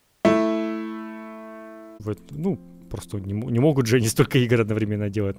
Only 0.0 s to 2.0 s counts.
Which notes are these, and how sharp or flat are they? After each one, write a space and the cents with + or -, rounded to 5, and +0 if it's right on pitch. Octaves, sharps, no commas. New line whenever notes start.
A3 +0 E4 +0